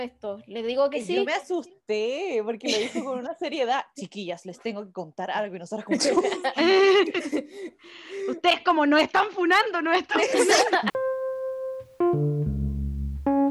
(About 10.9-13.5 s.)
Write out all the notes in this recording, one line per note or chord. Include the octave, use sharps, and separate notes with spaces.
C5
F4
D3
C#2
C#4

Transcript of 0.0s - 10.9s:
esto. Le digo que sí. Yo me asusté porque lo dijo con una seriedad. Chiquillas, les tengo que contar algo y nosotros como... Ustedes como no están funando, no están funando.